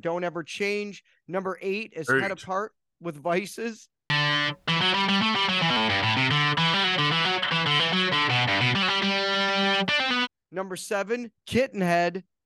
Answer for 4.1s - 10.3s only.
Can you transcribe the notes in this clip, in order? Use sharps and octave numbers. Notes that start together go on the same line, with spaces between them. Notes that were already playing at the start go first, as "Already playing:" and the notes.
Already playing: D3
E3
F#3
G3
G3
A3
G3
F#3
E3
B2
A2
G2
A2
C3
D3
E3
G3
F#3
D3
E3
F#3
E3
D3
E3
F#3
D3
B2
G2
B2
G3
F#3
G3
G3
D4
C4
B3